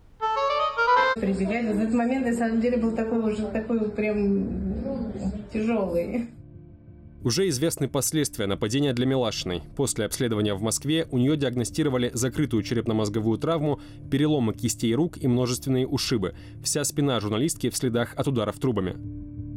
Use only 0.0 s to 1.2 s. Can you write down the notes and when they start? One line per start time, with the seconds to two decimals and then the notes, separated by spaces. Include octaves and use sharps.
0.22 A4
0.36 C#5
0.49 D5
0.59 D#5
0.78 A#4
0.87 B4
0.96 A4 C5